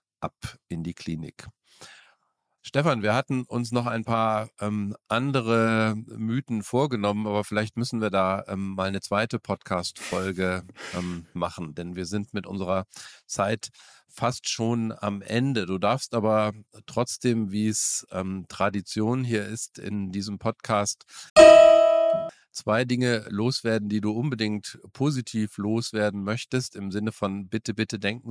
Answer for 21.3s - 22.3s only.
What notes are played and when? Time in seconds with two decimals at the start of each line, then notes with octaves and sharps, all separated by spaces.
21.37 E4 D#5